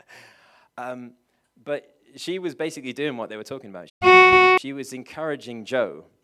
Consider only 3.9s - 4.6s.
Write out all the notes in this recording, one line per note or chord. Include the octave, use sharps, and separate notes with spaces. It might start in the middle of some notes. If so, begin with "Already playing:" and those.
F#4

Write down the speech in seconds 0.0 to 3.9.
um, but she was basically doing what they were talking about.